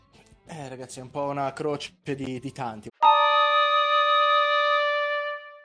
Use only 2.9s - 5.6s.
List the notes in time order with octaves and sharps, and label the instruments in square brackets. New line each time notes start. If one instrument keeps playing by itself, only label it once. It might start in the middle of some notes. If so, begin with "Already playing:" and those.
[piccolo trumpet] D5 [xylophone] A5 A#5 [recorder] D#6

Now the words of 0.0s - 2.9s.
eh, ragazzi, è un po' una croce di, di tanti.